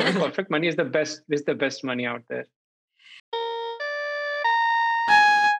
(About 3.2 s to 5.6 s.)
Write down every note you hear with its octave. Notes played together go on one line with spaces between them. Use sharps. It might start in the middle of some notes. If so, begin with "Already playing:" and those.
A#4
D5
A#5
G#5